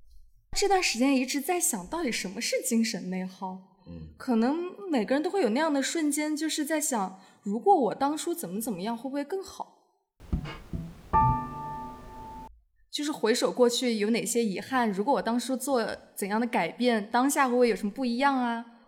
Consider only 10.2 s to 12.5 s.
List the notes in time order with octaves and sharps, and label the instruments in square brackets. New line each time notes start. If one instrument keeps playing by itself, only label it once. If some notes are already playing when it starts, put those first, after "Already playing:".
[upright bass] D3
E3
[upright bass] D3 [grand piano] A5 D6
[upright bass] B2
D3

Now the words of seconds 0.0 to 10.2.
这段时间一直在想到底什么是精神内耗。嗯，可能每个人都会有那样的瞬间，就是在想，如果我当初怎么怎么样，会不会更好？